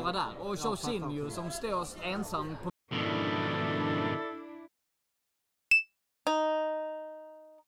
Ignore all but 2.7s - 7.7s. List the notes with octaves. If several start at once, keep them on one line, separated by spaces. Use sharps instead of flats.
G#2 B2 D#3 F3 D4 E4 A4
E7
D#4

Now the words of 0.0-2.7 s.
göra där? Och Jorginho som står ensam på